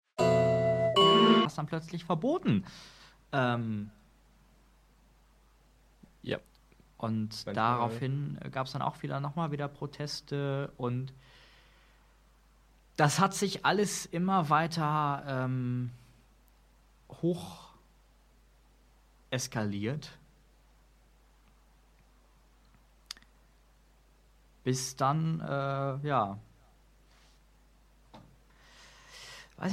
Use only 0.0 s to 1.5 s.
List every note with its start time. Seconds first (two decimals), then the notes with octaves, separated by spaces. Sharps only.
0.19 F2 B2 B3 E5
0.96 E3 G3 A3 A#3 F4 G4 C#6 F#7